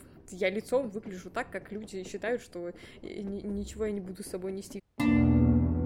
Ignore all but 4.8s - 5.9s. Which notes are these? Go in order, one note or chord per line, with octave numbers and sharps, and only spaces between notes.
B1 E2 B2 A#3 D4